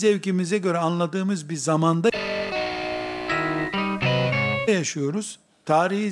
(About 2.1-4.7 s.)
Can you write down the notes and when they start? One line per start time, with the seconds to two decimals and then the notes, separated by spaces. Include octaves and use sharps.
2.14 G3 A4 D#5
2.52 D#4 F#4
3.29 D#3 E4 A#6 B6
3.74 G3 D#4
4.02 D#2 C3 F#3 B4 D#5
4.32 G#2 C#5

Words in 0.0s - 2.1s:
zevkimize göre anladığımız bir zamanda